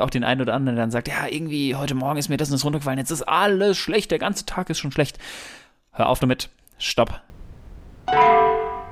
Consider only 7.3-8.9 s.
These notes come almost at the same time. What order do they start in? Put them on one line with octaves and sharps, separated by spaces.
F#5 A4 B5 F5 G4